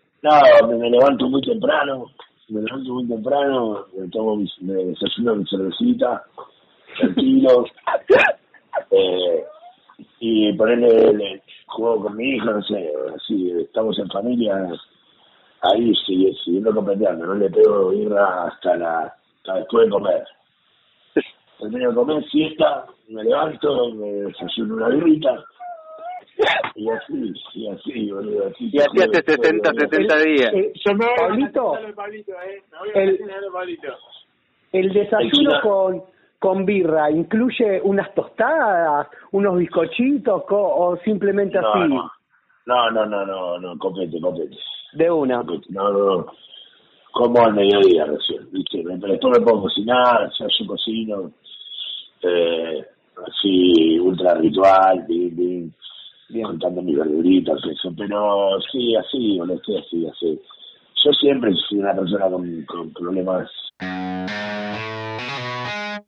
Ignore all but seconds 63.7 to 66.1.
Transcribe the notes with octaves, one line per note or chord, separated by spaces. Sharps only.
F#2
G#2
A2
B2
C#3
B2
G#3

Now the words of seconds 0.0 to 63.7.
no, me, me levanto muy temprano, me levanto muy temprano, me tomo mi, me desayuno mi cervecita, tranquilo, eh, y ponerle, le- juego con mi hija, no sé, así, estamos en familia, ahí sí, siguiendo completando, no le pego ir hasta la, hasta después de comer. Termino de comer, siesta, me levanto, me desayuno una birrita, y así, y así, boludo, así. Y así hace 60, 70 días. Eh, yo me voy a Pablito. el ¿eh? El- el Pablito. ¿El desayuno con, con birra incluye unas tostadas, unos bizcochitos co- o simplemente No, así? no, no, no, no, no, no, copete, copete. De una. No, no, como al mediodía recién, ¿viste? Pero después me pongo a cocinar, ya yo cocino, eh, así, ultra ritual, bim, bim, Bien. contando mis verduritas, eso, pero sí, así, estoy así, así. Yo siempre soy una persona con, con problemas